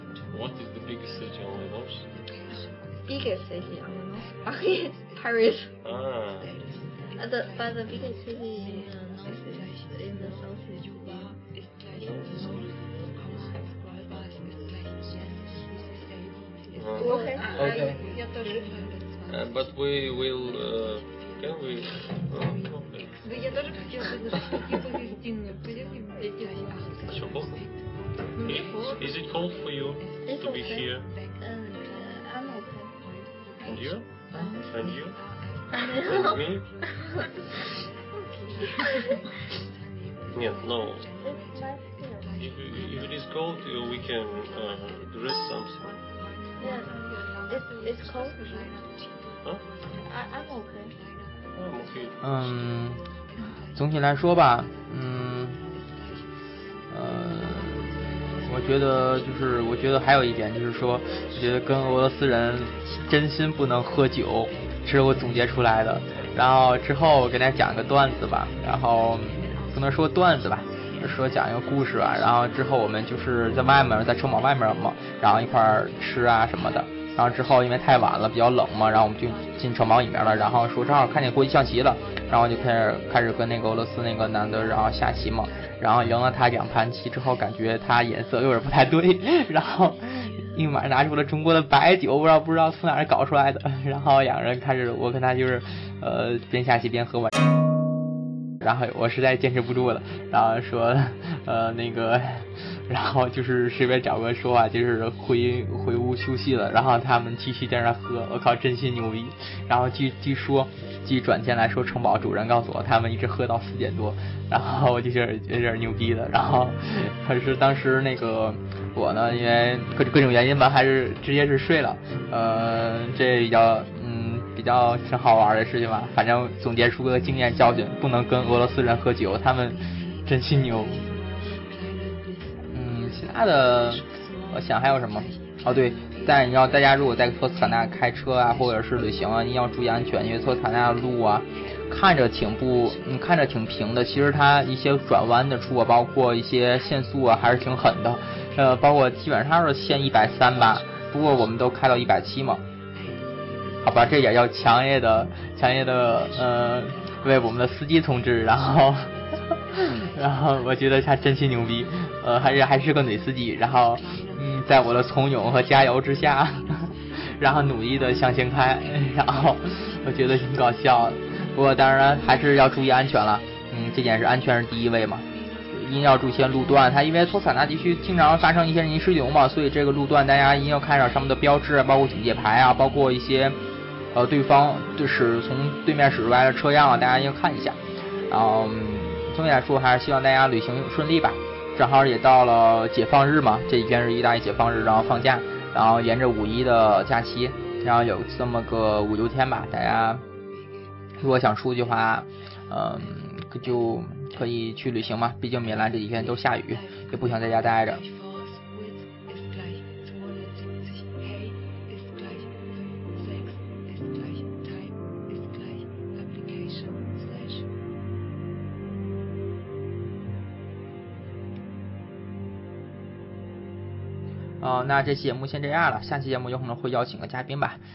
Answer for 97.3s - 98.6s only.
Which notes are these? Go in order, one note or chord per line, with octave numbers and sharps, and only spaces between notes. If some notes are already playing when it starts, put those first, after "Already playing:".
D#3 B3 C#4 D#5